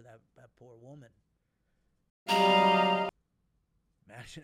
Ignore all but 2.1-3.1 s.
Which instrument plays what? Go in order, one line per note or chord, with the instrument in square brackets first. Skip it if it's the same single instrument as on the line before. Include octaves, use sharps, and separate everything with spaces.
[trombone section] F#3 G3 [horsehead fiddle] D#5 F5 [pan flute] A#5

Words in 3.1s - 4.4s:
Imagine